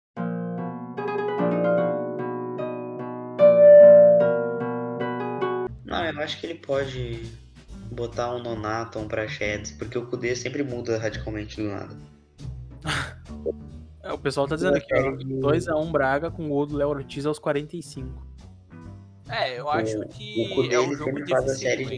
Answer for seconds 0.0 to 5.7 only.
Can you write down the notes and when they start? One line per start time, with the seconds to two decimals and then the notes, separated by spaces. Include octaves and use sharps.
0.16 A#2 F3
0.58 B2
0.97 B2 G#4
1.07 G#4
1.18 G#4
1.28 B4
1.38 A#2 F3 D4
1.51 D#4
1.64 F4
1.77 B2 F#4
2.19 B2
2.58 B2 D#5
2.99 B2
3.39 A#2 F3 D5
3.80 A#2 F3
4.20 B2 A#4
4.60 B2
5.00 B2 B4
5.20 G#4
5.41 B2 F#4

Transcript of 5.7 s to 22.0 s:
Não, eu acho que ele pode botar um Nonato, um Prachedes, porque o Kudê sempre muda radicalmente do nada. É, o pessoal tá dizendo aqui, ó, 2x1 Braga com o gol do Léo Ortiz aos 45. É, eu acho O que Kudê é um ele jogo sempre faz a série difícil.